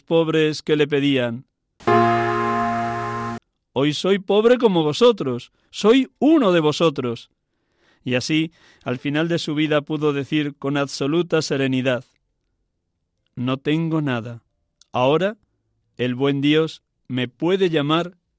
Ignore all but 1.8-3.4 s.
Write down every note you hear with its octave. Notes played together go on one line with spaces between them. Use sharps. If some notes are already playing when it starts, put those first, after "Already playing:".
A#2 F4 G#4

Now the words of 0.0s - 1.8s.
pobres que le pedían,